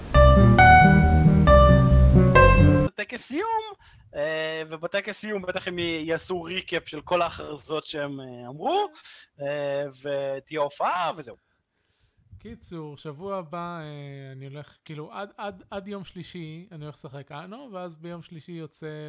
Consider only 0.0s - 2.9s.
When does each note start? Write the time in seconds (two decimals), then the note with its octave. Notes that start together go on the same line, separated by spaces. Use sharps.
0.14 C2 D5
0.37 A#2 G3
0.59 D#2 F#5
0.81 D#3 G3
1.03 D#2
1.25 D#3 G3
1.47 C2 D5
1.69 C3 F#3
1.91 C2
2.13 C3 F#3
2.35 F#1 C5
2.57 F#2 D3